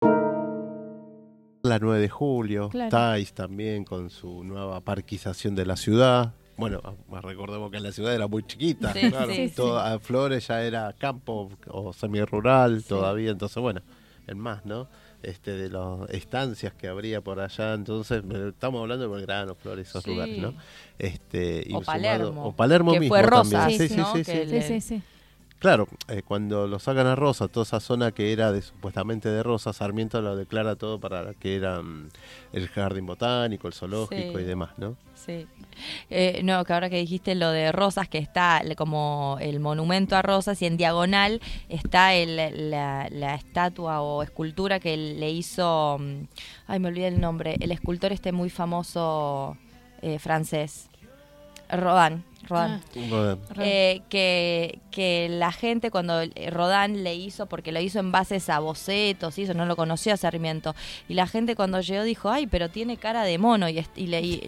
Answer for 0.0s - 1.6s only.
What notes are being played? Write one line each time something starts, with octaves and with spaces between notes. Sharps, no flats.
A3 D#4 E4 A#4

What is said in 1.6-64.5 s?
la 9 de julio. Claro. Tais también con su nueva parquización de la ciudad. Bueno, ah, recordemos que la ciudad era muy chiquita. Sí, claro. sí, Todo- a Flores ya era campo o semi-rural todavía, entonces bueno, el más, ¿no? Este, de las estancias que habría por allá, entonces estamos hablando de Belgrano, Flores, esos Sí. lugares, ¿no? Este, y O sumado- Palermo, o Palermo que mismo fue Rosas, también. Sí, sí, ¿no? sí, Que sí. el- Sí, sí, sí. Claro, eh, cuando lo sacan a Rosa, toda esa zona que era de, supuestamente de Rosa, Sarmiento lo declara todo para que era mm, el jardín botánico, el zoológico Sí. y demás, ¿no? Sí. Eh, no, que ahora que dijiste lo de Rosas, que está como el monumento a Rosas y en diagonal está el- la, la estatua o escultura que le hizo, mm, ay me olvidé el nombre, el escultor este muy famoso eh, francés, Rodin. Rodin. Ah. Eh, que, que la gente cuando eh, Rodán le hizo, porque lo hizo en bases a bocetos y eso, no lo conocía a Sarmiento, y la gente cuando llegó dijo, ay, pero tiene cara de mono, y, le, y